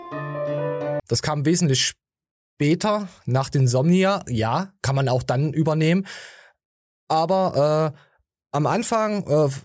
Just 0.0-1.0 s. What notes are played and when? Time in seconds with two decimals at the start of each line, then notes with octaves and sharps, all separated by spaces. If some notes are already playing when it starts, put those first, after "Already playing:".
Already playing: F4
0.11 D3 D#5
0.35 D5
0.47 D3
0.58 B4
0.81 D3 D5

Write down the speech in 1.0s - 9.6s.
Das kam wesentlich später, nach den Somnia. Ja, kann man auch dann übernehmen. Aber äh, am Anfang, äh,